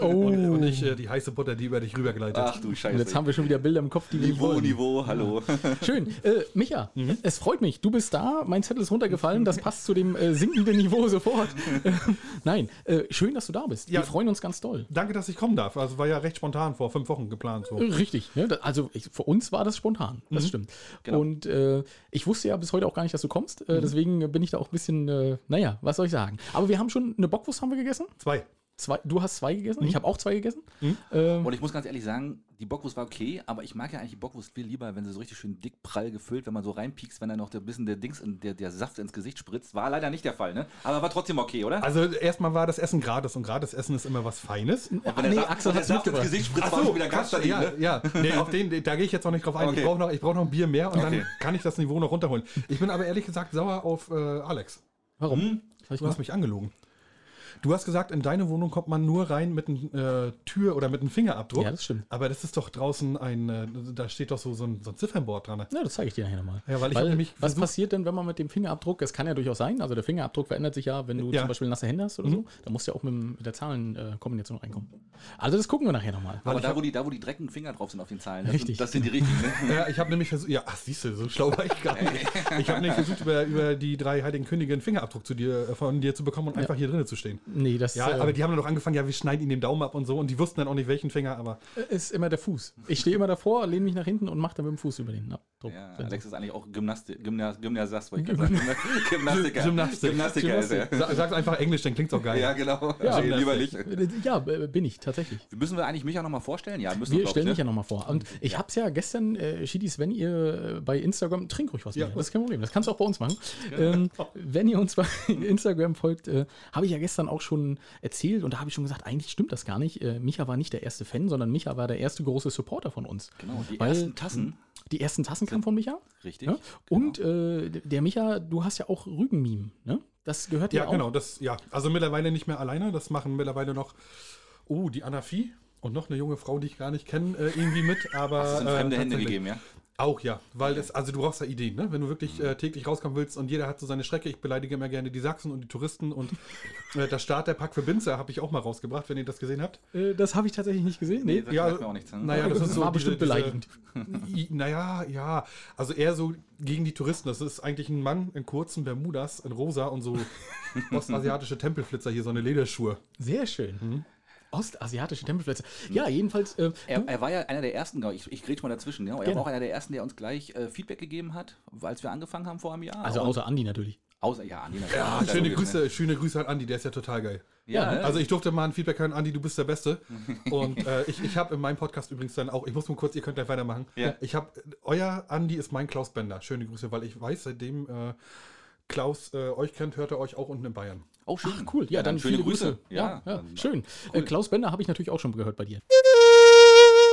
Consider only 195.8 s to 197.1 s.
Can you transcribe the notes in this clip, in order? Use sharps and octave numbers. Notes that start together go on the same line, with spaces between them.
C5
C5
A#4